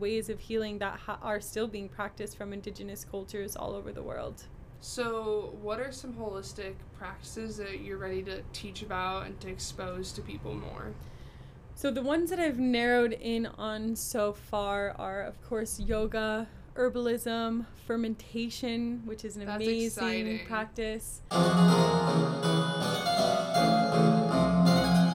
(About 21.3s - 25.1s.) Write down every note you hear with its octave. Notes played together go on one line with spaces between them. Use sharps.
E2 C3 F3 G#3 B3 G4
F#4
G#4
E2 C3 F3 G#3 B3 A#4
D#2 C#3 E3
D#2 C#3 E3 B4
B2 G3 B3 G5
F#5
F5
B2 G3 B3 E5
D2 C#3 E3 F5
D2 C#3 E3
C2 C3 F3
C2 C3 F3 F5
F#5
G#5
G5